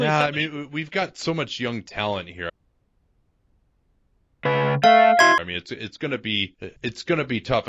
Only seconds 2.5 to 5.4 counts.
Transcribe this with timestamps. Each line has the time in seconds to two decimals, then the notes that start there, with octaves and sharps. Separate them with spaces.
4.45 C#3 B4
4.84 A3 A4 E5 F5
5.19 E4 F#4 E5 C6 G#6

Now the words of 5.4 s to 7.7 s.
I mean it's it's gonna be it's gonna be tough.